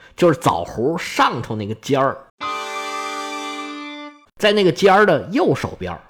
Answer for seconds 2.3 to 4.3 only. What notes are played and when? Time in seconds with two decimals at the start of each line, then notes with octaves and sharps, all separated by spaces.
2.41 A3 D4 G4 C6 D6 D#6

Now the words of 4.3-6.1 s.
在那个尖儿的右手边。